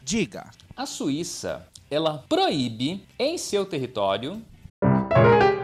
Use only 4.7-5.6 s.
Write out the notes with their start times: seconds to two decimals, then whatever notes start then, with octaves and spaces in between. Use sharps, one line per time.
4.82 C2 C3 G3
5.11 E5
5.15 A#2 G#3 C#5
5.24 A#4
5.32 G#4
5.41 G4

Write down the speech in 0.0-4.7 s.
Diga. A Suíça, ela proíbe em seu território